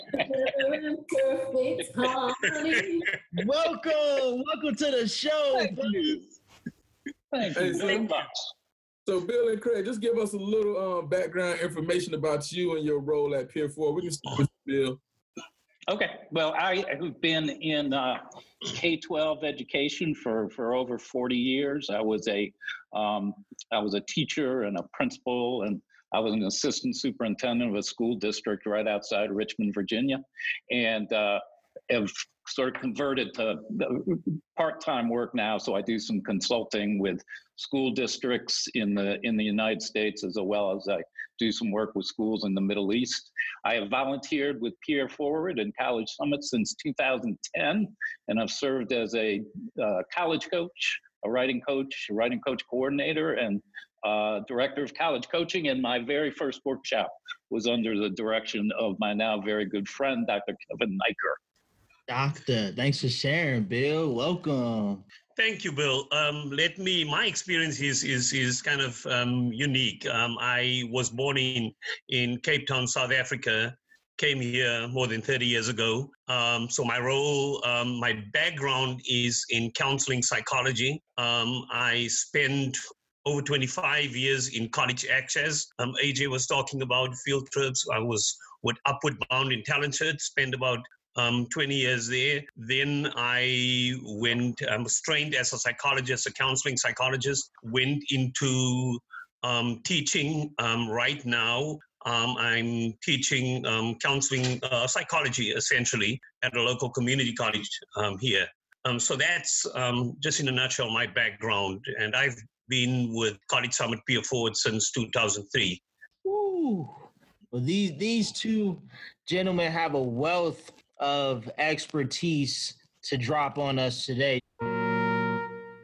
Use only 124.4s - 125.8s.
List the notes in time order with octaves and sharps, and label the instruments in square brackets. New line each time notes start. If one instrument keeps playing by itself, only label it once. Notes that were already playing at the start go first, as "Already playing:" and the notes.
[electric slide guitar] A#2 F#3 [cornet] A#4